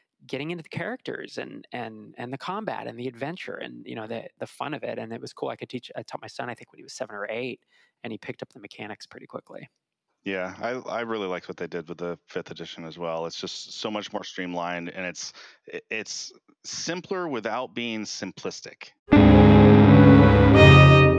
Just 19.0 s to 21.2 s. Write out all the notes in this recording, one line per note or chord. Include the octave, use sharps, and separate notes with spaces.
D2 G#2 C4 D4 G#4
D2 D3 C#4 B4
F2 C#3 D#4 G4 D#5